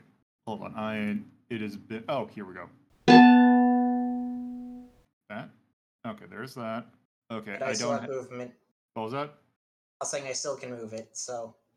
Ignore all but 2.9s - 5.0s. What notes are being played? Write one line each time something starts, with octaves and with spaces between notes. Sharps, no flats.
B3 A5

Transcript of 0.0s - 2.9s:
Hold on. I it has been. Oh, here we go.